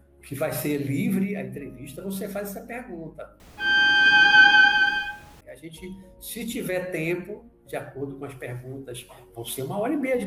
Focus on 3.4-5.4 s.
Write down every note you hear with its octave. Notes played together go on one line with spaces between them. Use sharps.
G#5 G6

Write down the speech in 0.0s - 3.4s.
que vai ser livre a entrevista, você faz essa pergunta.